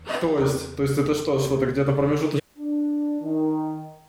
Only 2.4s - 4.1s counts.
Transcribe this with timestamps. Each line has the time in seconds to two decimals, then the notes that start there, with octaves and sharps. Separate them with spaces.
2.57 D4
3.21 D#3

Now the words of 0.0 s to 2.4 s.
То есть, то есть это что, что-то где-то промежуточное?